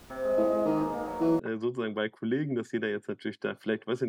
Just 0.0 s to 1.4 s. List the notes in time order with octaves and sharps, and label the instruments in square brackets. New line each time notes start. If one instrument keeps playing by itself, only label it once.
[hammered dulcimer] C3
G#3
[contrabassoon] A2 [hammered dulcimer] G#3
[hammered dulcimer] G#3
[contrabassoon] D#3 [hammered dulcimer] A#3
[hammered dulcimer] B2
A#3
F#3
[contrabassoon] E3 [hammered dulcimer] F#4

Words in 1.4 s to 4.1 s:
äh, sozusagen bei Kollegen, dass jeder jetzt natürlich da, vielleicht, weiß ich